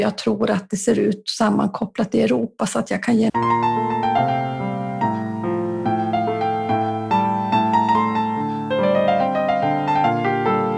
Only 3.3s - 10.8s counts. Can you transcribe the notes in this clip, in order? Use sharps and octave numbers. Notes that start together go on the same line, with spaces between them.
A#2 A#5
C6
A#5
A5
A3
A5
G5
C3 F5
G5
G3
A2 A#5
F3
A2 G5
F5
A3
G5
A2 G5
G3 A5
A2 A5
A#5
A#5
A3 C6
A5
D3
C5
G3 D5
D#5
F5
C4 G5
D#5
F5
D3 G5
A5
G5
A#2 F5
G4
G3 A4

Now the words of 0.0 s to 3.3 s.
jag tror att det ser ut sammankopplat i Europa så att jag kan ge